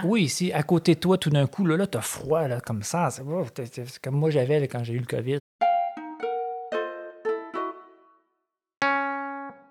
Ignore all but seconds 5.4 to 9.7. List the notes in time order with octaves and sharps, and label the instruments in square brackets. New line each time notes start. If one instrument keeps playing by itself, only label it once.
[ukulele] F5 G5
D#4
A#4 F#5
F4 A4 C5 D#5
E4 A4
E4 F#4 D#5
[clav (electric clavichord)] C#4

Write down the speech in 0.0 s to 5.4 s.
Oui, si à côté de toi, tout d'un coup, là, là t'as froid, là, comme ça. C'est comme moi j'avais quand j'ai eu le COVID.